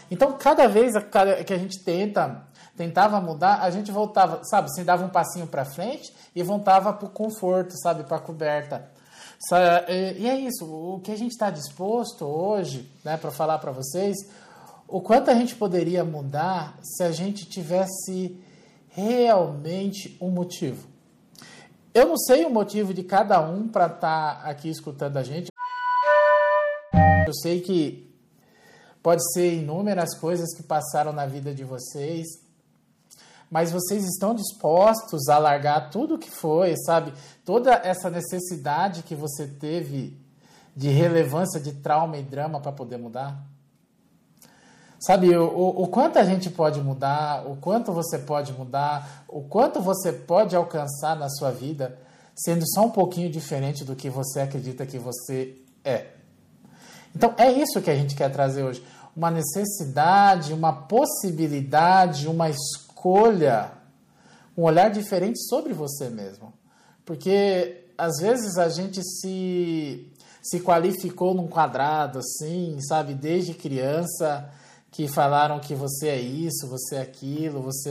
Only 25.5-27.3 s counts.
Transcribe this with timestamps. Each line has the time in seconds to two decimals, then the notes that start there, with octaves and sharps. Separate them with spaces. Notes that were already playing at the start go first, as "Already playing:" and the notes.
25.58 B5 F#6
26.03 D5
26.93 F#2 E3 F3 D#5 G5